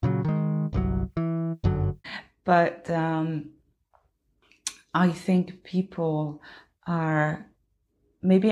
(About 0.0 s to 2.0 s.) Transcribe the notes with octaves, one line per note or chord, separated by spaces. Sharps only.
A#2 C#3 F3 F#3
D#3 G#3
G1 C2 C#3 F#3
E3
G1 F#2 D3 F#3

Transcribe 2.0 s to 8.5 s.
But um, I think people are maybe